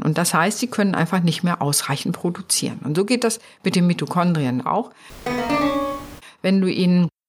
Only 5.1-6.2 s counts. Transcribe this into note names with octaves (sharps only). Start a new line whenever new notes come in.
B3
A#3
D4
C#4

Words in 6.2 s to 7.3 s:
Wenn du ihnen